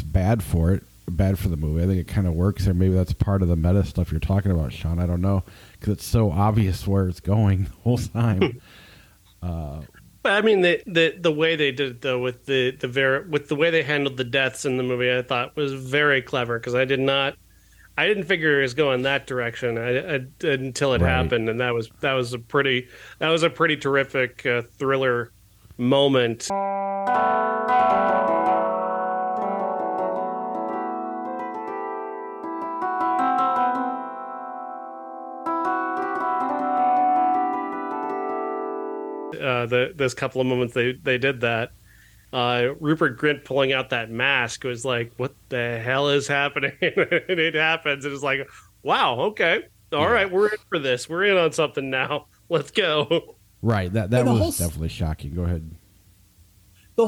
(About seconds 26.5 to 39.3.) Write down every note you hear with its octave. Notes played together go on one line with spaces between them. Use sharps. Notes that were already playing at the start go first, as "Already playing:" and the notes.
Already playing: G3
B3
A3
B3
A3
G3
F#3
E3
F#3
A3
G3
F#3
E3
F#3
B3
E4
F#4 G4
C5
B4
A4
G4
E4
E4
F#4
E4
C4
C4
B3
C4
E4
F#4
G4
F#4
F#4
E4
C4
D4
C4
B3
D4
E4
G4
B4
B4
A4
A4
G4
E4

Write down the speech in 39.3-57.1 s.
Uh, the this couple of moments they they did that. Uh, Rupert Grint pulling out that mask was like, "What the hell is happening?" and it happens, and it's like, "Wow, okay, all right, we're in for this. We're in on something now. Let's go." right. That that was whole s- definitely shocking. Go ahead. the